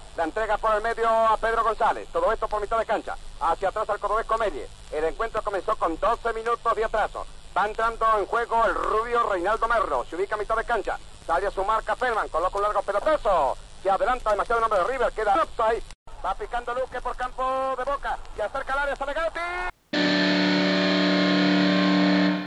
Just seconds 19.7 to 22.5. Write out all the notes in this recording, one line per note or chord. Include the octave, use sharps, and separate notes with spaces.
F#3 D4